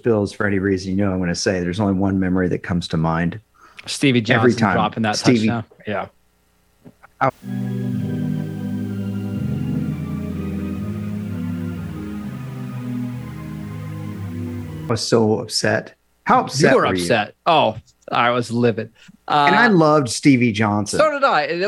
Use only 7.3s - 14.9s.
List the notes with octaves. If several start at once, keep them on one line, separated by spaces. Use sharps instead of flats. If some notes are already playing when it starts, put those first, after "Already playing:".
B2 G3 B3 G#6
G#2 D#3 G3 B3 G6
G#2 G3 B3
G#2 G3 B3 F6
F2 C3 D#3 G#3 B3
F2 D3 G#3 D6
F2 D#3 G3 B3 D#6
G#2 F3 G#3
G2 F3 B3 F6
D#2 D#3 G#3 D#6
C3 G3 B3
B2 G#3 B3
D#2 D#3 G#3 C6
G#2 D#3 G#3 B3
G2 F3 B3
D#2 D#3 B5